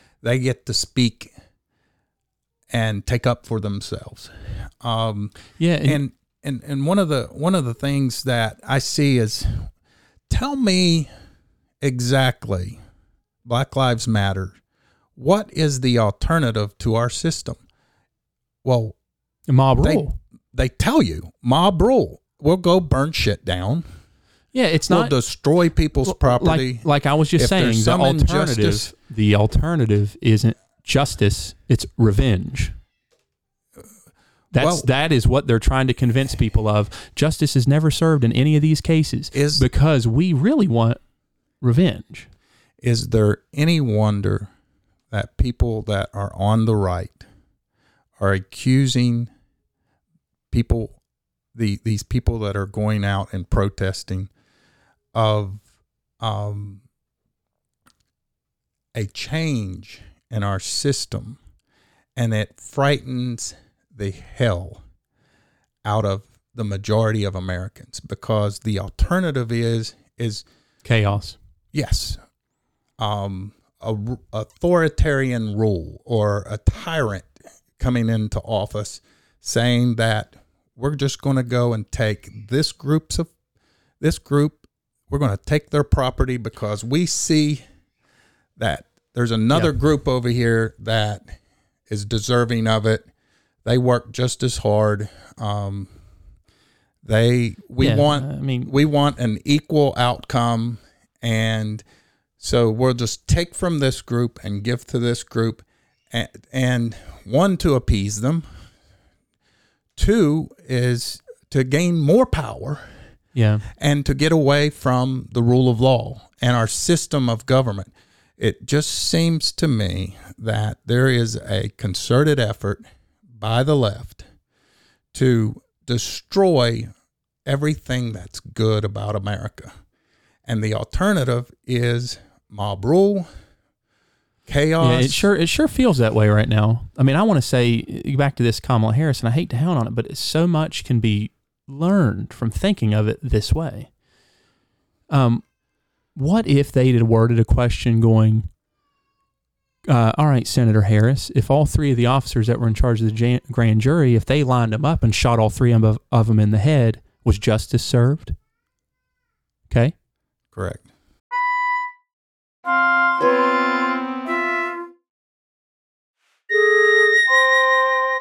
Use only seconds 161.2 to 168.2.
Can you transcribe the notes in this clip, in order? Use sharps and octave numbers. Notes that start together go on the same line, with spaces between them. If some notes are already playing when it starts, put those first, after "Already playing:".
B5
C4 F5 C6
B3 C4 F4 B4 C#5
F4 E5
G#4 A4 A#6
C5 G5 C6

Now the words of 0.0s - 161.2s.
they get to speak and take up for themselves. Um, Yeah, and, and and and one of the one of the things that I see is tell me exactly Black Lives Matter what is the alternative to our system Well, Mob They- rule. they tell you mob rule. We'll go burn shit down. yeah, it's we'll not destroy people's Well, property. Like, like I was just If saying, the alternative, injustice- the alternative isn't justice; it's revenge. That's Well- that is what they're trying to convince people of. Justice is never served in any of these cases Is- because we really want revenge. Is there any wonder that people that are on the right are accusing people, the these people that are going out and protesting, of um, a change in our system, and it frightens the hell out of the majority of Americans because the alternative is is Chaos. Yes. Um a r- authoritarian rule or a tyrant coming into office saying that we're just going to go and take this groups of this group we're going to take their property because we see that there's another Yeah. group over here that is deserving of it. They work just as hard. Um they we Yeah, want I mean, we want an equal outcome and so we'll just take from this group and give to this group and, and one to appease them. Two is to gain more power yeah, and to get away from the rule of law and our system of government. It just seems to me that there is a concerted effort by the left to destroy everything that's good about America. And the alternative is mob rule, chaos. yeah. It sure it sure feels that way right now. I mean, I want to say back to this Kamala Harris, and I hate to hound on it, but so much can be learned from thinking of it this way. Um, what if they had worded a question going, uh, all right, Senator Harris, if all three of the officers that were in charge of the jan- grand jury, if they lined them up and shot all three of, of them in the head, was justice served? Okay. Correct.